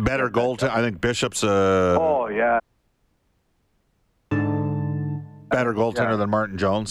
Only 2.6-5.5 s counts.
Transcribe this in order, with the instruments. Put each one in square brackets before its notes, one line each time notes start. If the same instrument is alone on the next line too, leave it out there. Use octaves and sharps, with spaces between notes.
[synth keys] G#2 D3 A5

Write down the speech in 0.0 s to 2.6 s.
yeah. better goaltender. I think Bishop's a Oh, yeah.